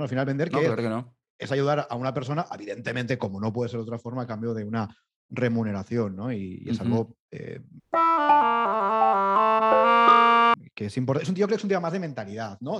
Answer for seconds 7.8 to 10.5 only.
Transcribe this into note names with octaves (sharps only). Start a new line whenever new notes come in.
E4 E5
D4
A5
A#3
G3 E5
A3
G3
A3
G5
G3
A3 C6
A3
C5
A#3
A4